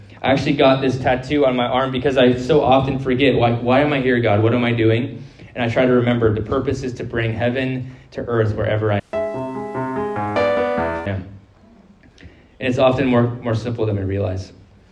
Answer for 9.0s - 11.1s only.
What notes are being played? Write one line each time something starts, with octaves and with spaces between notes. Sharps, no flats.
G#3 E5
C3
G#3
C3
G#3
G#2
B3 D5
B3
E2